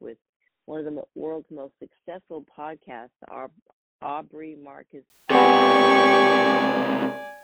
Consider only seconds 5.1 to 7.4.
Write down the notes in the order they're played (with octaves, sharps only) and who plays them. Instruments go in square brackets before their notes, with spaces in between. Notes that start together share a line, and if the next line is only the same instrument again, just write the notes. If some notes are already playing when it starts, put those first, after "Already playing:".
[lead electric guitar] C#2 C3 [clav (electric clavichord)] B3 G#4 [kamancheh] G4 C#6 [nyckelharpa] D5 G#5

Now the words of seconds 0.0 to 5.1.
with one of the world's most successful podcasts, the Aubrey Marcus